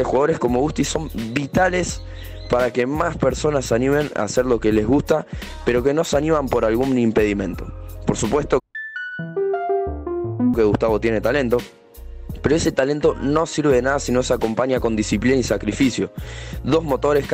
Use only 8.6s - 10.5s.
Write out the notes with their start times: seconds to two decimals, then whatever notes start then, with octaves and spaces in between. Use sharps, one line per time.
8.75 A6
8.96 F#6
9.19 E3
9.36 G4
9.53 F5
9.69 G4
9.87 D2
10.06 F4
10.24 A2
10.39 B3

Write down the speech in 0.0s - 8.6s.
de jugadores como Gusti son vitales para que más personas se animen a hacer lo que les gusta, pero que no se animan por algún impedimento. Por supuesto